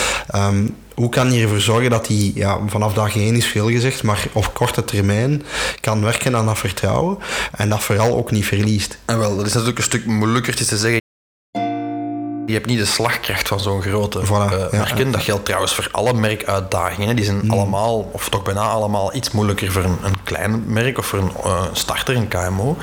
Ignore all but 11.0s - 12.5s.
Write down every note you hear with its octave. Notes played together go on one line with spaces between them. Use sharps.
A#2 D4 A#4 F5